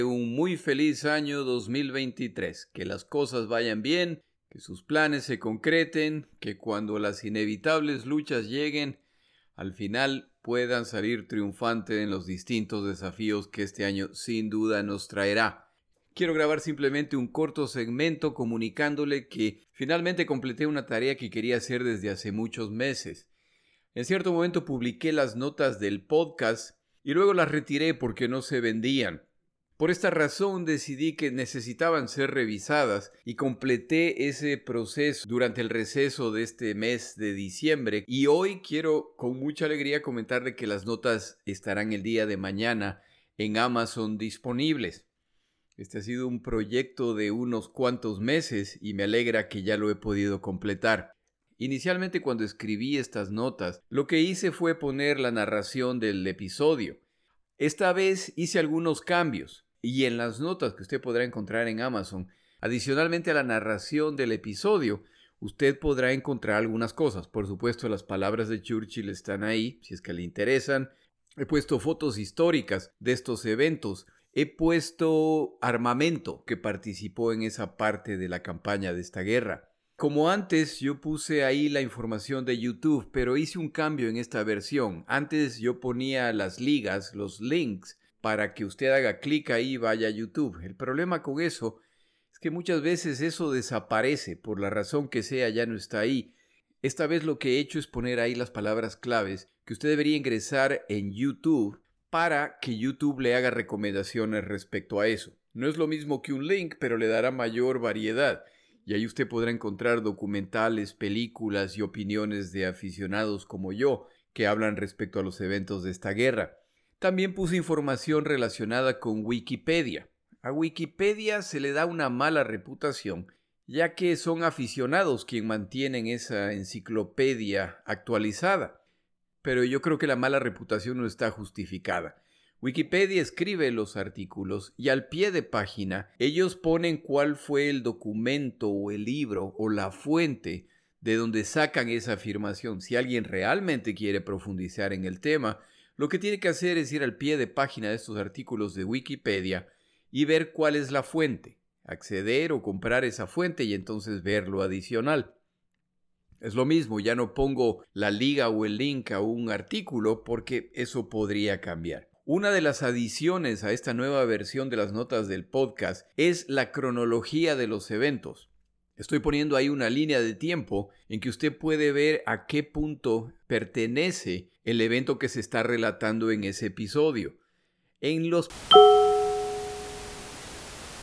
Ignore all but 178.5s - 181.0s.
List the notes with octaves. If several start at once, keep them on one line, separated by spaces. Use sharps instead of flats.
G#4 F#5 E6 G7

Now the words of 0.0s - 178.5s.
un muy feliz año 2023. Que las cosas vayan bien, que sus planes se concreten, que cuando las inevitables luchas lleguen, al final puedan salir triunfantes en los distintos desafíos que este año sin duda nos traerá. Quiero grabar simplemente un corto segmento comunicándole que finalmente completé una tarea que quería hacer desde hace muchos meses. En cierto momento publiqué las notas del podcast y luego las retiré porque no se vendían. Por esta razón decidí que necesitaban ser revisadas y completé ese proceso durante el receso de este mes de diciembre y hoy quiero con mucha alegría comentarle que las notas estarán el día de mañana en Amazon disponibles. Este ha sido un proyecto de unos cuantos meses y me alegra que ya lo he podido completar. Inicialmente cuando escribí estas notas, lo que hice fue poner la narración del episodio. Esta vez hice algunos cambios y en las notas que usted podrá encontrar en Amazon, adicionalmente a la narración del episodio, usted podrá encontrar algunas cosas. Por supuesto, las palabras de Churchill están ahí, si es que le interesan. He puesto fotos históricas de estos eventos he puesto armamento que participó en esa parte de la campaña de esta guerra. Como antes yo puse ahí la información de YouTube, pero hice un cambio en esta versión. Antes yo ponía las ligas, los links, para que usted haga clic ahí y vaya a YouTube. El problema con eso es que muchas veces eso desaparece, por la razón que sea, ya no está ahí. Esta vez lo que he hecho es poner ahí las palabras claves que usted debería ingresar en YouTube para que YouTube le haga recomendaciones respecto a eso. No es lo mismo que un link, pero le dará mayor variedad. Y ahí usted podrá encontrar documentales, películas y opiniones de aficionados como yo que hablan respecto a los eventos de esta guerra. También puse información relacionada con Wikipedia. A Wikipedia se le da una mala reputación, ya que son aficionados quienes mantienen esa enciclopedia actualizada pero yo creo que la mala reputación no está justificada. Wikipedia escribe los artículos y al pie de página ellos ponen cuál fue el documento o el libro o la fuente de donde sacan esa afirmación. Si alguien realmente quiere profundizar en el tema, lo que tiene que hacer es ir al pie de página de estos artículos de Wikipedia y ver cuál es la fuente, acceder o comprar esa fuente y entonces ver lo adicional. Es lo mismo, ya no pongo la liga o el link a un artículo porque eso podría cambiar. Una de las adiciones a esta nueva versión de las notas del podcast es la cronología de los eventos. Estoy poniendo ahí una línea de tiempo en que usted puede ver a qué punto pertenece el evento que se está relatando en ese episodio. En los